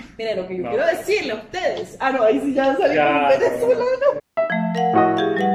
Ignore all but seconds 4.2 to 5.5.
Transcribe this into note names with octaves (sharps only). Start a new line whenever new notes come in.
E5
F3 A3
A#4 F5 F#5
A2 F#4 D#5
G4 G#4 F5
G3 B4 F#5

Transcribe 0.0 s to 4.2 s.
Miren, lo que yo No. quiero decirle a ustedes. Ah, no, ahí sí ya salió Ya, como venezolano.